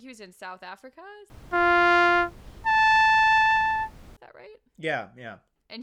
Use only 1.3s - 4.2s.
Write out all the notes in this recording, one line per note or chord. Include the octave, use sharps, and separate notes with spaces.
F4
A5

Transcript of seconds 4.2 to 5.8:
that right? Yeah, yeah. And